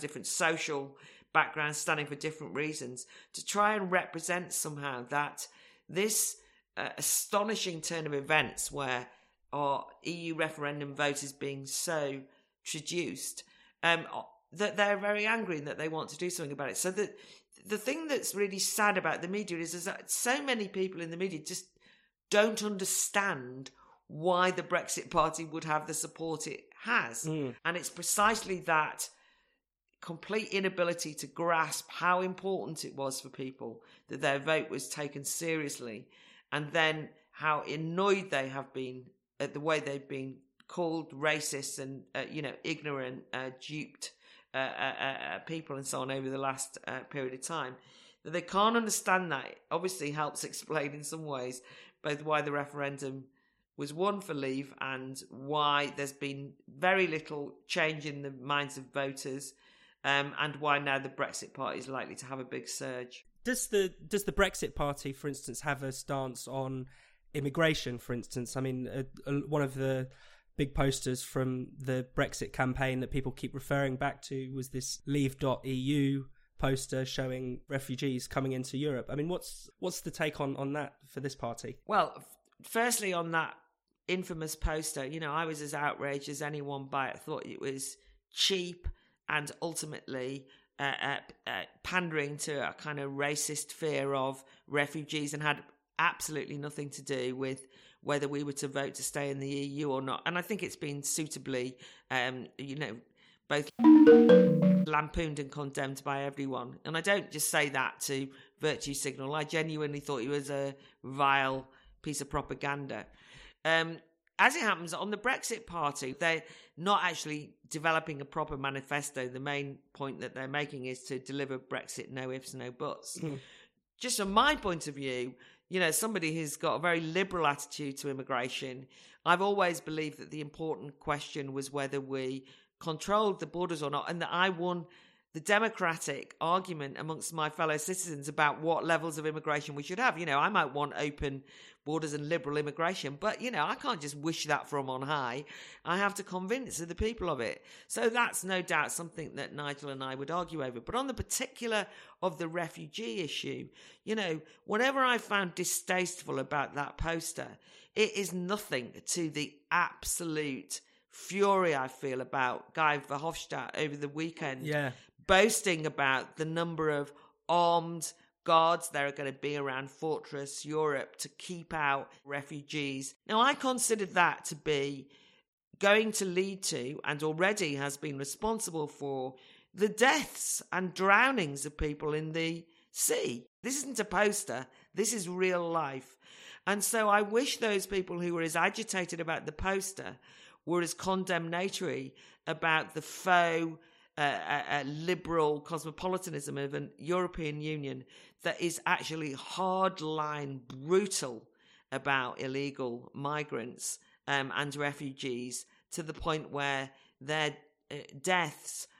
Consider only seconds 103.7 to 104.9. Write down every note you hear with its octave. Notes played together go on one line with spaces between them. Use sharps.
A#3
D#4
D4
A#4
A#3
F#3 B4
D#3
F#3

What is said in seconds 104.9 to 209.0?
lampooned and condemned by everyone. And I don't just say that to virtue signal. I genuinely thought it was a vile piece of propaganda. Um, as it happens, on the Brexit Party, they're not actually developing a proper manifesto. The main point that they're making is to deliver Brexit, no ifs, no buts. Mm. Just from my point of view, you know, somebody who's got a very liberal attitude to immigration, I've always believed that the important question was whether we controlled the borders or not, and that I won the democratic argument amongst my fellow citizens about what levels of immigration we should have. You know, I might want open borders and liberal immigration, but you know, I can't just wish that from on high. I have to convince the people of it. So that's no doubt something that Nigel and I would argue over. But on the particular of the refugee issue, you know, whatever I found distasteful about that poster, it is nothing to the absolute fury I feel about Guy Verhofstadt over the weekend. Yeah. Boasting about the number of armed guards there are going to be around Fortress Europe to keep out refugees. Now, I considered that to be going to lead to, and already has been responsible for, the deaths and drownings of people in the sea. This isn't a poster. This is real life. And so I wish those people who were as agitated about the poster were as condemnatory about the faux uh, uh, liberal cosmopolitanism of an European Union that is actually hardline brutal about illegal migrants um, and refugees to the point where their uh, deaths